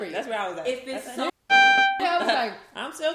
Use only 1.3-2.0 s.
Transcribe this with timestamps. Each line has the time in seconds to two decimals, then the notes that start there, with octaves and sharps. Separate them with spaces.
1.51 G5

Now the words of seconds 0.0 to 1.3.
for you. That's where I was at. If it's That's some-